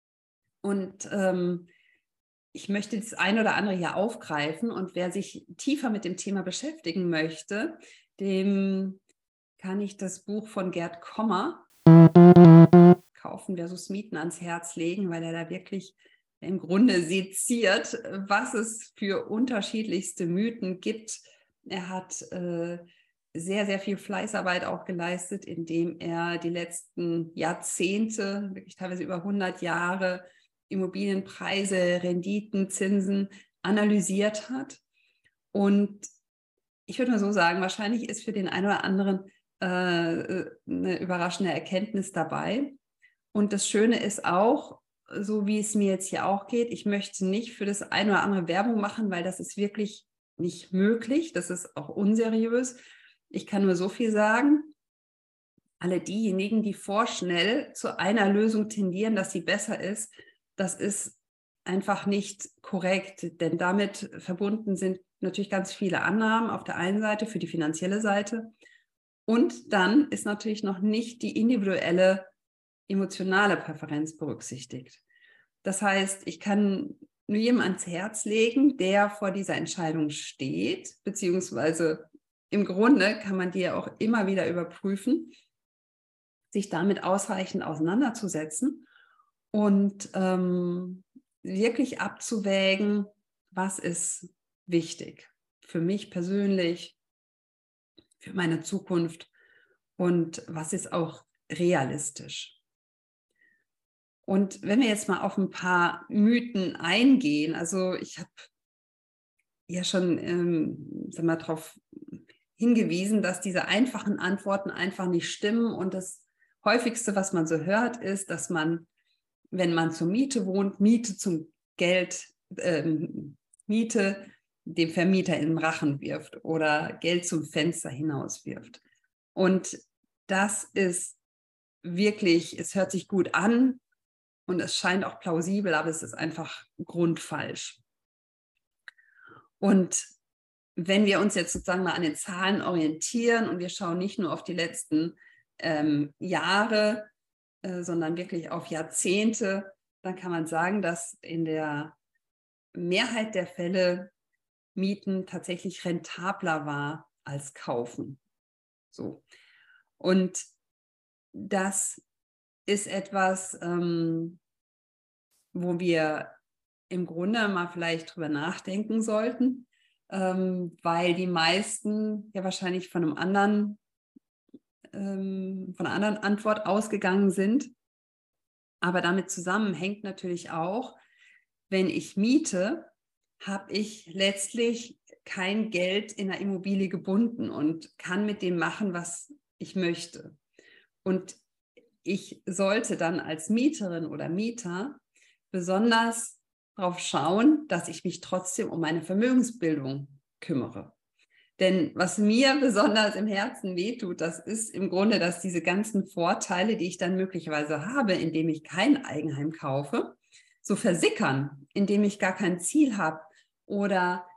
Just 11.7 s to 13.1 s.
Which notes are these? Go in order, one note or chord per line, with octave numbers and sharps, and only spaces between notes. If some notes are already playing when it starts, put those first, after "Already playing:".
E3
F3
F3
E3
F3